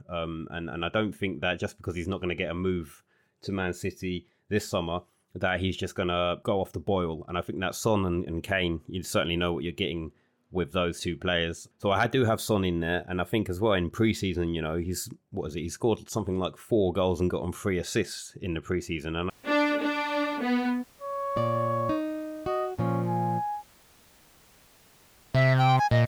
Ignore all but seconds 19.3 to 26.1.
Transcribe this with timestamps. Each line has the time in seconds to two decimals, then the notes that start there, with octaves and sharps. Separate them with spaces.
19.47 D4
19.82 D4
20.41 B3
21.01 C#5
21.36 A#2 D5
21.89 D#4
22.46 F#4 D#5
22.79 A#2 F3 C#4
23.07 G#5
25.35 C3 E5
25.58 G5
25.79 G#5
25.91 A#2 D#5